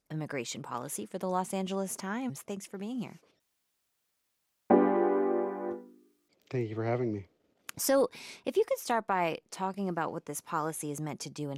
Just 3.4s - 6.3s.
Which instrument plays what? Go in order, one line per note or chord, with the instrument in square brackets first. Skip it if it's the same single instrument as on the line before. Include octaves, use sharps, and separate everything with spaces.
[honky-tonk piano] G3 B3 D4 F4 G4 G#4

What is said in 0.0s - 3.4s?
immigration policy for the Los Angeles Times. Thanks for being here.